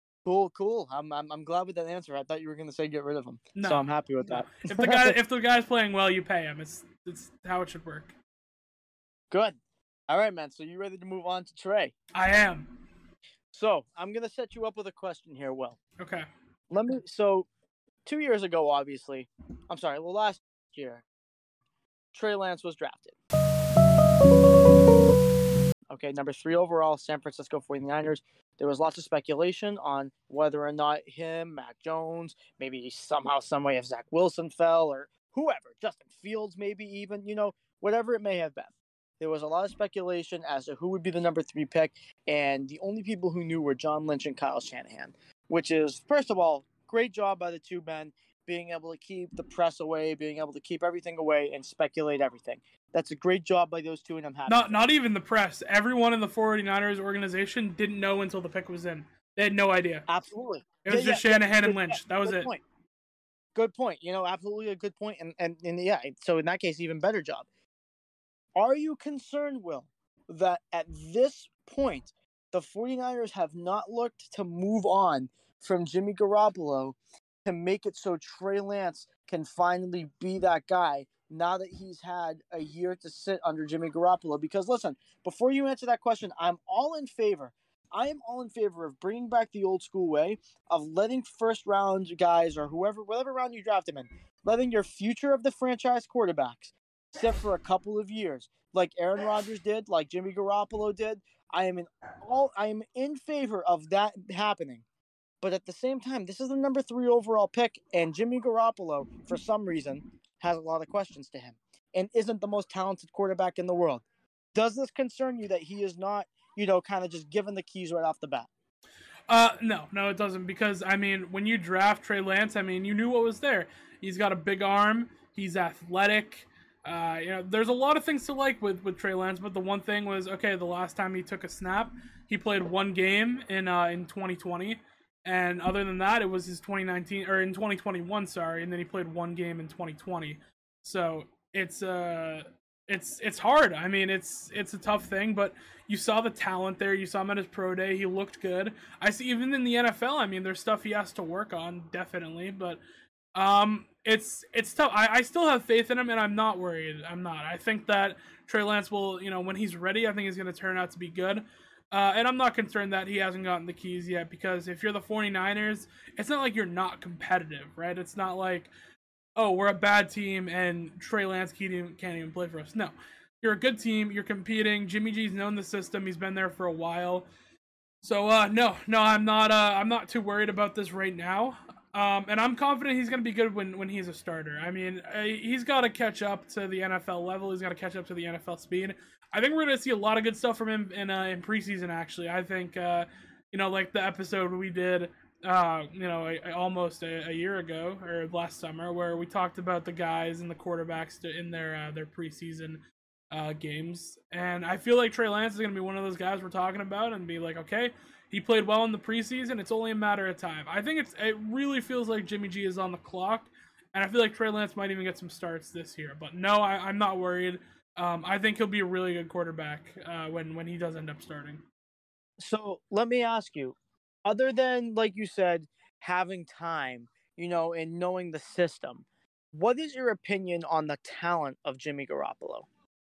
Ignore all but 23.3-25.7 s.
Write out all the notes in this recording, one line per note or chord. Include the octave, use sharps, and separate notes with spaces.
E2 C#3 F#3 D#5
E2 C#3 F#3 E5
D#5
E2 D#3 F#3 C#4 C#5
B4
C#5
C#5
E2 D#3 F#3 C#4 B4
A#4
D#2 C#3 F#3 B4
C#3 F#3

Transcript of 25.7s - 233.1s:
Okay, number three overall, San Francisco 49ers. There was lots of speculation on whether or not him, Mac Jones, maybe somehow, some way, if Zach Wilson fell or whoever, Justin Fields, maybe even, you know, whatever it may have been. There was a lot of speculation as to who would be the number three pick, and the only people who knew were John Lynch and Kyle Shanahan, which is, first of all, great job by the two men being able to keep the press away, being able to keep everything away and speculate everything. That's a great job by those two, and I'm happy. Not not even the press. Everyone in the 49ers organization didn't know until the pick was in. They had no idea. Absolutely. It was Yeah, just yeah, Shanahan and Lynch. yeah, That was good it. Point. Good point. You know, absolutely a good point. And, and and yeah, so in that case, even better job. Are you concerned, Will, that at this point the 49ers have not looked to move on from Jimmy Garoppolo to make it so Trey Lance can finally be that guy now that he's had a year to sit under Jimmy Garoppolo? Because listen, before you answer that question, I'm all in favor. I am all in favor of bringing back the old school way of letting first round guys or whoever, whatever round you draft them in, letting your future of the franchise quarterbacks sit for a couple of years, like Aaron Rodgers did, like Jimmy Garoppolo did. I am in all. I am in favor of that happening. But at the same time, this is the number three overall pick, and Jimmy Garoppolo, for some reason, has a lot of questions to him and isn't the most talented quarterback in the world. Does this concern you that he is not, you know, kind of just given the keys right off the bat? Uh, no, no, it doesn't. Because I mean, when you draft Trey Lance, I mean, you knew what was there. He's got a big arm. He's athletic. Uh, you know, there's a lot of things to like with with Trey Lance, but the one thing was okay. The last time he took a snap, he played one game in uh, in 2020, and other than that, it was his 2019 or in 2021. Sorry, and then he played one game in 2020. So it's uh it's it's hard. I mean, it's it's a tough thing, but you saw the talent there. You saw him at his pro day. He looked good. I see even in the NFL. I mean, there's stuff he has to work on, definitely, but um, it's it's tough. I, I still have faith in him, and I'm not worried. I'm not. I think that Trey Lance will, you know, when he's ready, I think he's going to turn out to be good. Uh, and I'm not concerned that he hasn't gotten the keys yet because if you're the 49ers, it's not like you're not competitive, right? It's not like, oh, we're a bad team and Trey Lance can't even, can't even play for us. No, you're a good team. You're competing. Jimmy G's known the system. He's been there for a while. So uh, no, no, I'm not. Uh, I'm not too worried about this right now. Um, and I'm confident he's going to be good when, when he's a starter. I mean, uh, he's got to catch up to the NFL level. He's got to catch up to the NFL speed. I think we're going to see a lot of good stuff from him in uh, in preseason. Actually, I think uh, you know, like the episode we did, uh, you know, a, a, almost a, a, year ago or last summer, where we talked about the guys and the quarterbacks in their uh, their preseason uh, games. And I feel like Trey Lance is going to be one of those guys we're talking about and be like, okay, he played well in the preseason. It's only a matter of time. I think it's it really feels like Jimmy G is on the clock, and I feel like Trey Lance might even get some starts this year. But no, I, am not worried. Um, I think he'll be a really good quarterback uh, when when he does end up starting. So let me ask you, other than like you said, having time, you know, and knowing the system, what is your opinion on the talent of Jimmy Garoppolo?